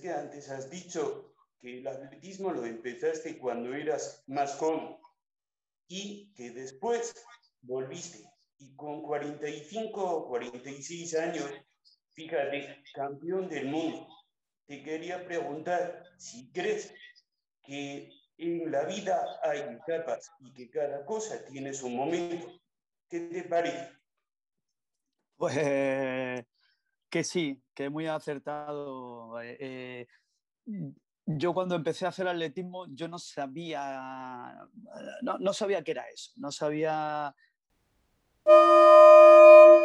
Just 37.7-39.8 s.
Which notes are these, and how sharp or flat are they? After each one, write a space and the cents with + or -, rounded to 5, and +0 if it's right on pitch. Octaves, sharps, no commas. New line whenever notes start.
F4 -40 D#5 -25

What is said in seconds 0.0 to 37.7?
que antes has dicho que el atletismo lo empezaste cuando eras más joven y que después volviste. Y con 45 o 46 años, fíjate, campeón del mundo. Te quería preguntar si crees que en la vida hay etapas y que cada cosa tiene su momento. ¿Qué te parece? Pues que sí, que muy acertado. Eh, eh, yo cuando empecé a hacer atletismo, yo no sabía, no, sabía qué era eso, no sabía